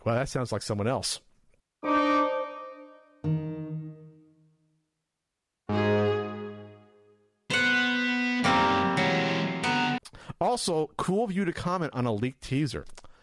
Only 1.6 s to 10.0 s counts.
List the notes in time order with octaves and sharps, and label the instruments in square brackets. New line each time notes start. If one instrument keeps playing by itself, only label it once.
[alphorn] D4 [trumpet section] D#4 D6 [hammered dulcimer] C5
[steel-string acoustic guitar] D#3
[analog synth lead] G#2 [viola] F#4 G#4
[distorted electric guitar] B3 [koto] C5 F#5
[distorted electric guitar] F#2 D#3 [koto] G3 A#3 C4
[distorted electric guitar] E3 G#3 [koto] F#3
[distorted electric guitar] D3 A#5 [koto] B3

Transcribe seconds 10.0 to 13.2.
Also, cool of you to comment on a leaked teaser.